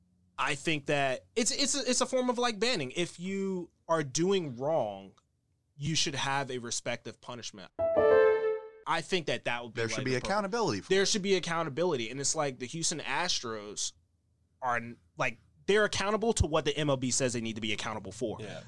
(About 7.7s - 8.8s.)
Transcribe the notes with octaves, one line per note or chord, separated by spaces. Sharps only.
E5
A4 D5
C5